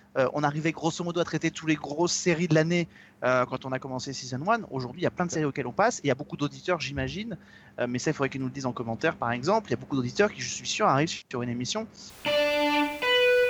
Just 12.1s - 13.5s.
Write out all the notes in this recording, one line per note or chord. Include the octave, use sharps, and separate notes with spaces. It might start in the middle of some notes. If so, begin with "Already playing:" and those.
D4 D5
B4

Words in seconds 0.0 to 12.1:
euh, on arrivait grosso modo à traiter toutes les grosses séries de l'année euh, quand on a commencé Season 1. Aujourd'hui, il y a plein de séries auxquelles on passe. Il y a beaucoup d'auditeurs, j'imagine, euh, mais ça, il faudrait qu'ils nous le disent en commentaire, par exemple. Il y a beaucoup d'auditeurs qui, je suis sûr, arrivent sur une émission